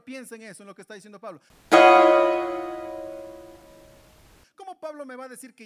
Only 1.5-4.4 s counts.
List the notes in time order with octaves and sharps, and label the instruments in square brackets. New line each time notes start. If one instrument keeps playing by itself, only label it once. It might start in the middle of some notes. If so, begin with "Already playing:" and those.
[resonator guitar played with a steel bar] E4 F4 C#5 D#5 F#5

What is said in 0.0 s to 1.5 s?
piensen eso en lo que está diciendo Pablo.